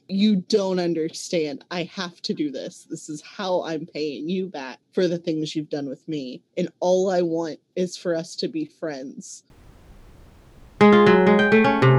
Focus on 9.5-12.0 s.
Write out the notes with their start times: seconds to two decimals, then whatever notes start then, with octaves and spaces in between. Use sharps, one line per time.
10.81 G#3
10.92 F4
11.06 F#3
11.27 G#3
11.39 G5
11.52 A3
11.64 C#4
11.82 C3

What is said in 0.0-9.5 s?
You don't understand. I have to do this. This is how I'm paying you back for the things you've done with me. And all I want is for us to be friends.